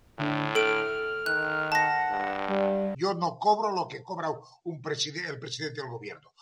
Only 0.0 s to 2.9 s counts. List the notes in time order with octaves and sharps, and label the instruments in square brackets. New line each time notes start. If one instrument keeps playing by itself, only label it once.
[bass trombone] A2 [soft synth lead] D3
[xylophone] A4 D7 [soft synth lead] F6
[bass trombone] D#3 [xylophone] F#6
[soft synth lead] F#5 [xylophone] A5 A#6
[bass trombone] G2
[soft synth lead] G3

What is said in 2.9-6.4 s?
Yo no cobro lo que cobra un presidente, el presidente del gobierno.